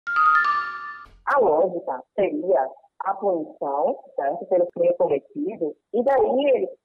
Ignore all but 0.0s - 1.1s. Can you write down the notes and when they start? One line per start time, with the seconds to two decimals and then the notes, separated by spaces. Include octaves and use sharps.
0.07 F6
0.16 D#6
0.26 F6
0.35 A6
0.45 D6